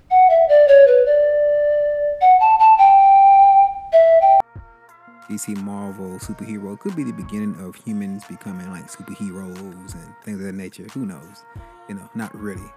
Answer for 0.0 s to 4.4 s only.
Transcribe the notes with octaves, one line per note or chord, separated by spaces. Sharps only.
F#5
E5
D5
C#5
B4
D5
F#5
A5
A5
G5
E5
G5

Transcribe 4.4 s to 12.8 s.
DC Marvel superhero. It could be the beginning of humans becoming like superheroes and things of that nature. Who knows? You know, not really.